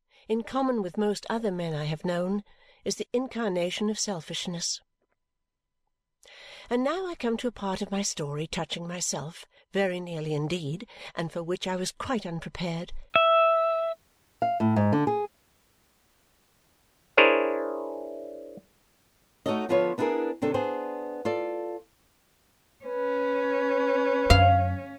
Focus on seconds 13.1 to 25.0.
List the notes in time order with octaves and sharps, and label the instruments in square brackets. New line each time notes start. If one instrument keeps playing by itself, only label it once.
[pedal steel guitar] E5
[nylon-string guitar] F5
A2
G#2
D3
G#4
[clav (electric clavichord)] D4 E4 G#4 A#4 C5 C#5
[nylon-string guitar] A3 D#4 F#4 A4 C#5 D#5
D3 F3 B3 F4 B4 C#5
B3 D4 E4 F4 G#4 A#4
C3 D#3 D4 A4
B3 D4 G#4 C5
F4 A4 D5
[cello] C#4 [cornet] B4
[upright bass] F#2 [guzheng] F5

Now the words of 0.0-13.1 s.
in common with most other men I have known, is the incarnation of selfishness. And now I come to a part of my story touching myself, very nearly indeed, and for which I was quite unprepared